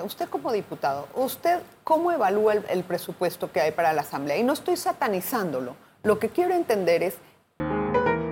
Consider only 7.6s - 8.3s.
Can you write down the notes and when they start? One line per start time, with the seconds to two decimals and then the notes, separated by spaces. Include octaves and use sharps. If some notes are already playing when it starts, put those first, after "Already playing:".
Already playing: D#2 D#3 C4
7.70 G#3
7.88 D#2
7.94 B4
8.06 E3 A#4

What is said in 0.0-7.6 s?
Usted como diputado, ¿usted cómo evalúa el, el presupuesto que hay para la Asamblea? Y no estoy satanizándolo. Lo que quiero entender es